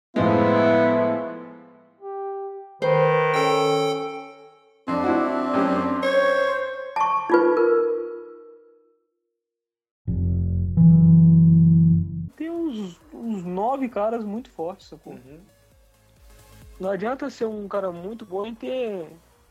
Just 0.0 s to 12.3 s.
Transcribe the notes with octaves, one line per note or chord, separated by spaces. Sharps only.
A2 F3 G#3 B3 E4
G4
D#3 B4 C5
C#4 A4 G5
F2 C4 D4
E4 F#4
F#2 C#4 G4
C5 C#5
A5 C#6
D#4 F4 B4
A#4
F1
F#1 E3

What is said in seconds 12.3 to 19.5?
que ter uns, uns nove caras muito fortes, sacou? Uhum. Não adianta ser um cara muito bom e ter